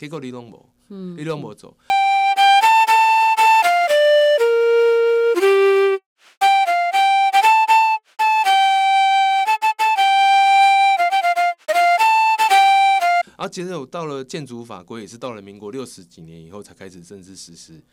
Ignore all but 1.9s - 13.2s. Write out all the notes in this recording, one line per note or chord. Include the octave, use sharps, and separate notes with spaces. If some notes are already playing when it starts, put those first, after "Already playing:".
Already playing: G5
G5
A5
A5
A5
F5
D5
A#4
F4
G4
G5
F5
G5
G5
A5
A5
A5
G5
A5
A5
A5
G5
F5
G5
F5
F5
D#5
F5
A5
A5
G5
F5